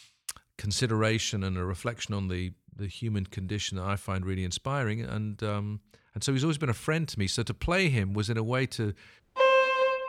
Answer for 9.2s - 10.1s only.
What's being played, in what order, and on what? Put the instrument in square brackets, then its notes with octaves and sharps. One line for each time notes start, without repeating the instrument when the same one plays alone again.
[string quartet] C5